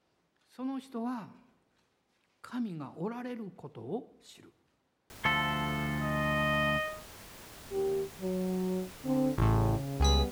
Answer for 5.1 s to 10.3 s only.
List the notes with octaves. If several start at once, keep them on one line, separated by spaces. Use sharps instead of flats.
D2 F3 A4
D#5
D#2 G4
F#3
D3 C4
A1 A2 C#3
C#2 G3 B3 G#4 B6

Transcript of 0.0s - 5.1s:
その人は神がおられることを知る。